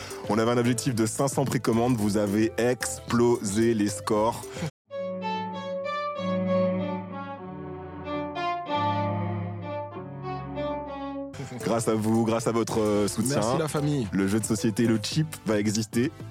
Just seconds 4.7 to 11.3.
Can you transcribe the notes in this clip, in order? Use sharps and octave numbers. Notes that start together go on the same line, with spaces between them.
G#2 F#3 C#5
A4
C#5
D5
G#2 F#3 C#5
C#5
D4
C#4
F2 D3 F#3
D4
F4
G#2 F3 D4
D4
C#2 C#3 F#3 F4
F#4
D4
C#4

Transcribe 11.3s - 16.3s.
grâce à vous, grâce à votre euh, soutien. Merci la famille. Le jeu de société, le chip, va exister.